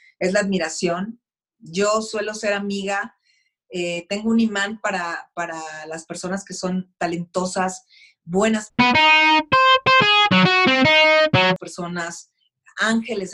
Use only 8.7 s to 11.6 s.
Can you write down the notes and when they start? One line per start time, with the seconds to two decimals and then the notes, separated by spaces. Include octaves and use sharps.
8.79 B3
8.95 D#4
9.53 C5
9.87 C5
10.02 G#4
10.32 F#3
10.45 F#4
10.67 C4
10.85 D#4
11.35 F#3